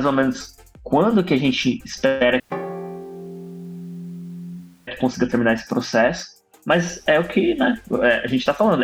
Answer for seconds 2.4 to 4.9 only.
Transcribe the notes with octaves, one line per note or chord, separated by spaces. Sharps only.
F2 F3 G4 C#5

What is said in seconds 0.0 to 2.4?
ou menos quando que a gente espera